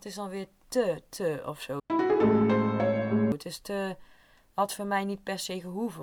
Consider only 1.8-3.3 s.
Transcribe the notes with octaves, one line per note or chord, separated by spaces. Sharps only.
E4
F#4
G#4
A1 A2 G#3 A4
C5
C#5
A2 G#3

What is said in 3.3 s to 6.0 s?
Het is te, had voor mij niet per se gehoeven.